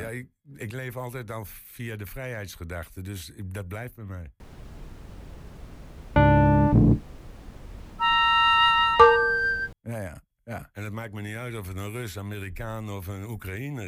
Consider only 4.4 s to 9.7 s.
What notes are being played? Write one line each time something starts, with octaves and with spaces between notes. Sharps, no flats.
C#2 G#2 D4
A#1 A2 D3
A#5 E6
A#4 A5 D6 G6